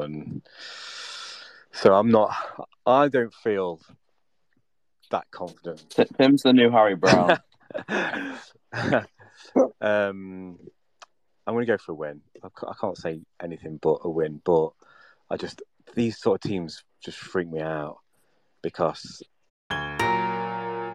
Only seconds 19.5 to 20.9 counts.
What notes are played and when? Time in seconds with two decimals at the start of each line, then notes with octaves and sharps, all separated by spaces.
19.70 D2 G#6 G7
19.99 A#2 F#3 A#4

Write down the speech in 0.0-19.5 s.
and. So I'm not. I don't feel that confident. Tim's the new Harry Brown. um, I'm going to go for a win. I can't say anything but a win, but I just these sort of teams just freak me out because